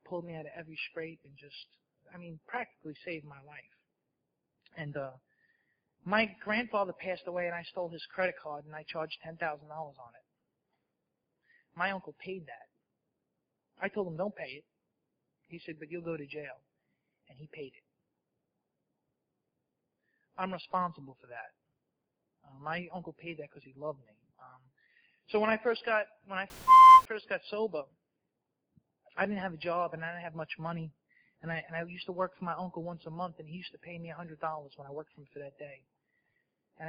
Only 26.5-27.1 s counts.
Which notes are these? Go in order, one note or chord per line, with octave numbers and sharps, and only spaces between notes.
C6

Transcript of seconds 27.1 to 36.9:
first got sober, I didn't have a job and I didn't have much money, and I and I used to work for my uncle once a month, and he used to pay me a hundred dollars when I worked for him for that day. And